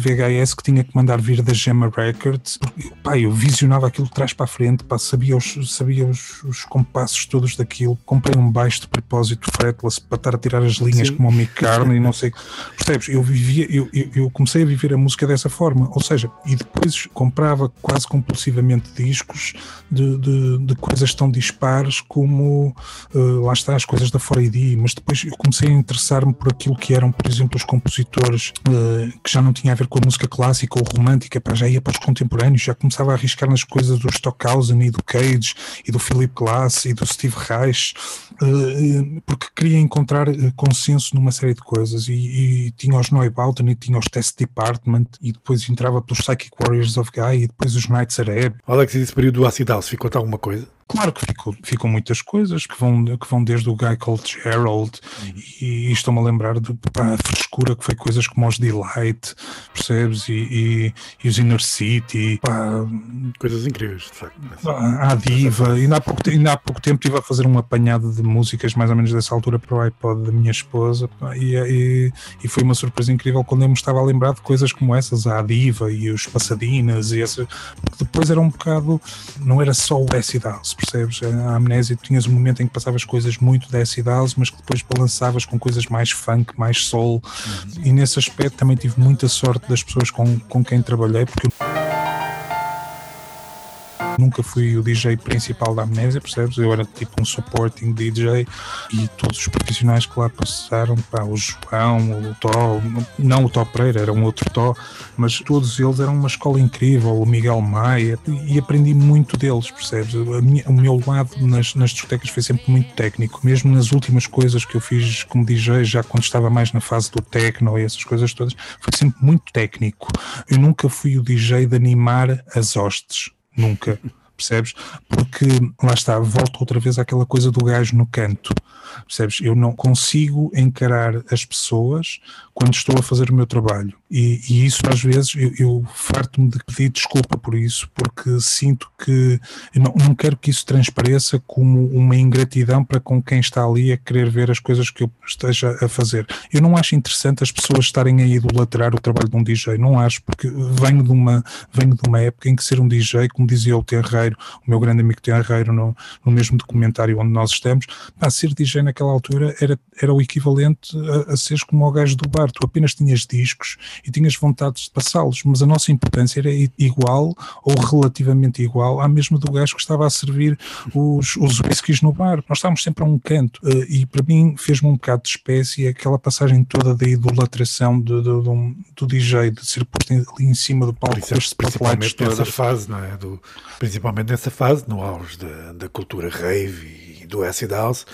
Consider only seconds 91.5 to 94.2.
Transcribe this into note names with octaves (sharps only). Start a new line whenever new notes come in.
D2 C3 D#3 D5 F5
D#5 G5
F5 A5
G5 A#5
G5 A#5
F5 A5
A#2 F3 F5 A5